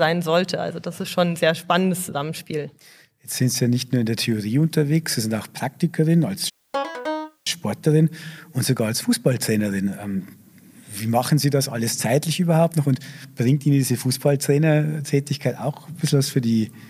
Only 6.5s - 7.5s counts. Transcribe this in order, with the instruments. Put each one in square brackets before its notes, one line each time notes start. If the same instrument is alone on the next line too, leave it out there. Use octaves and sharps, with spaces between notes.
[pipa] C#4
E4
B3
D#4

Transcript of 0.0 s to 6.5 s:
sein sollte. Also das ist schon ein sehr spannendes Zusammenspiel. Jetzt sind Sie ja nicht nur in der Theorie unterwegs, Sie sind auch Praktikerin, als